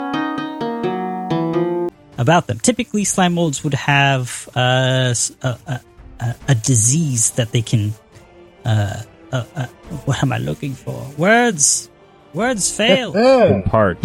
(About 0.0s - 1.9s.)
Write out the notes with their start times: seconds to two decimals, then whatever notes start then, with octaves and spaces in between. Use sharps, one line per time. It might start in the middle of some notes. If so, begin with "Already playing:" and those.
Already playing: B3 C#4
0.13 D#4
0.38 D#4
0.61 A#3
0.83 F#3
1.30 E3
1.53 F3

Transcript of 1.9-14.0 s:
about them. Typically, slime molds would have uh, s- a, a, a, a disease that they can. Uh, uh, uh, what am I looking for? Words. Words fail. In part.